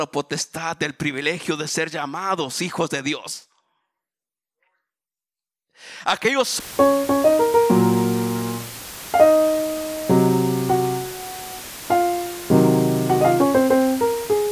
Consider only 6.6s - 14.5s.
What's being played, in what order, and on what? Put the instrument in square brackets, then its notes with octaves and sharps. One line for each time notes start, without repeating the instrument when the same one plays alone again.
[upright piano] C#4 C#5
C#4 C#5
D#4 D#5
A#4
A#4
A#2 F#3
F5
D#4 D#5
C3 F#3
F#4 F#5
F4 F5
C3 D#3 F#3
F#4 F#5
D#5
F4 F5
C#4 C#5
C4 C5
C4 C5
A#4
G#4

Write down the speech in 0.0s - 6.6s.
la potestad del privilegio de ser llamados hijos de Dios. Aquellos